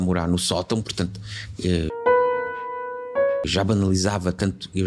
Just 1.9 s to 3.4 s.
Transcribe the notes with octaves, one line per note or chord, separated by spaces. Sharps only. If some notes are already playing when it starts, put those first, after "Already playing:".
Already playing: A#4
B4
C#5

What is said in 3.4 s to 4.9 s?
já banalizava tanto, eu